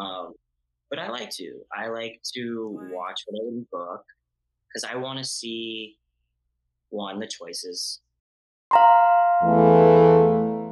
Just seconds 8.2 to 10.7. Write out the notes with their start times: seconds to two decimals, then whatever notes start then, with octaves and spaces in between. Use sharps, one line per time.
8.71 F5 A#5 C6
9.43 E2 E3 A3